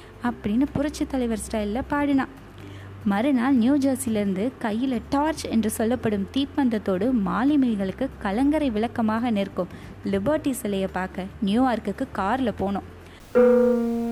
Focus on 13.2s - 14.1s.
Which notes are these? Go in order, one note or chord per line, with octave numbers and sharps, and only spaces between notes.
A#3 B4